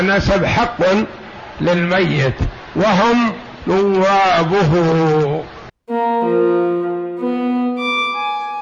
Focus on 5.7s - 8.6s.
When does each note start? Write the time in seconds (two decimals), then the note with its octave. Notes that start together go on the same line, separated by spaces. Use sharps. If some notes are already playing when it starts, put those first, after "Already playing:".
5.90 A#3
6.25 F3
7.19 B3
7.79 D6
8.14 G#5